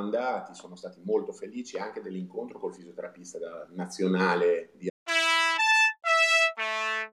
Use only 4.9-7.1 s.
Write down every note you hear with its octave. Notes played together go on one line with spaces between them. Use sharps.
E4
A5
E5
A3